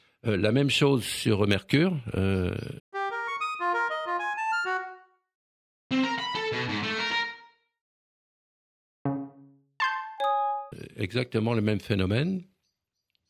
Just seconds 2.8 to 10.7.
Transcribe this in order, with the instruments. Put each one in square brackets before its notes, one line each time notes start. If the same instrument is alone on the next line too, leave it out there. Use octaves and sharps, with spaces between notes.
[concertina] G4
A#4
C#6
D#6
F4
A#4
D#5
F4
G#5
A5
F6
F#4
[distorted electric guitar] C4
A#4
B5
A4
B2
G#2
A3
A#4
A#4
[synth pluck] C#3
A5 C6 G6
[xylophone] C#5 D#6 [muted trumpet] G#5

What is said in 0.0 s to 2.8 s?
Euh, la même chose sur Mercure, euh,